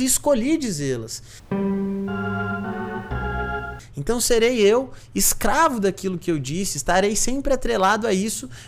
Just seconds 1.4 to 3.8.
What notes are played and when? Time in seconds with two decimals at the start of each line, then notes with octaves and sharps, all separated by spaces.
1.51 G3
2.08 G#2 F5
2.64 A2 F#4
3.11 B1 G#4 F5